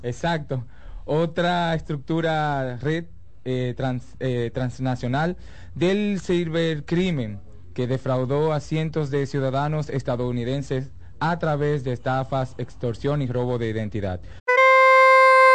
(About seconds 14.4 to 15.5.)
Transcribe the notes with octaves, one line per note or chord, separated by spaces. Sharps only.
B4
C5